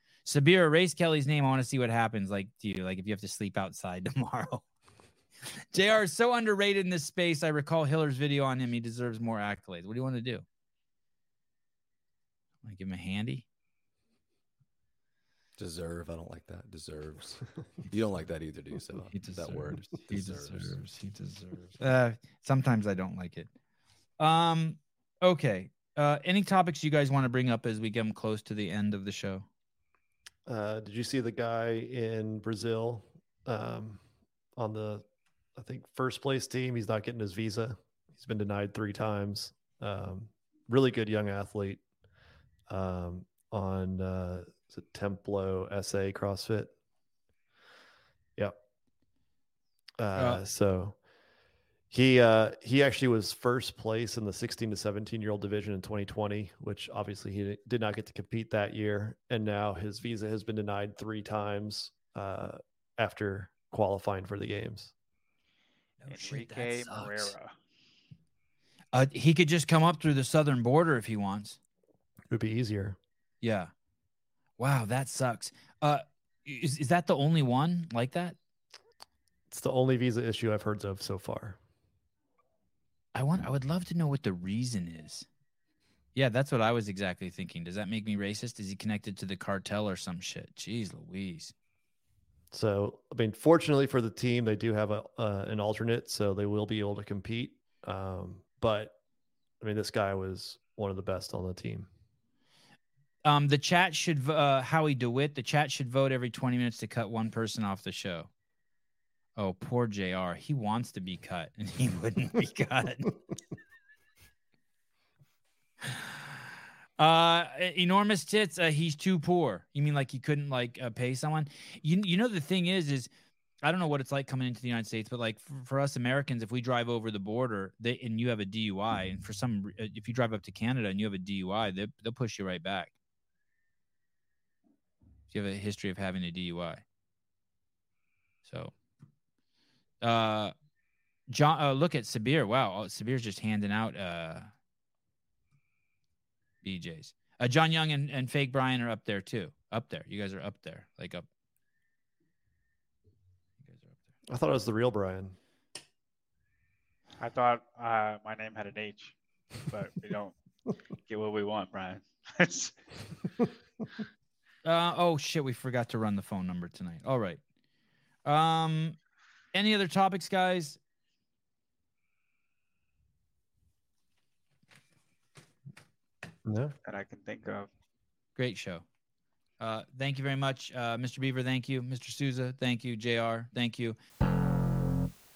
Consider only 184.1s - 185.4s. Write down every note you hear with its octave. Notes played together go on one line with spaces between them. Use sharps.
F1 F2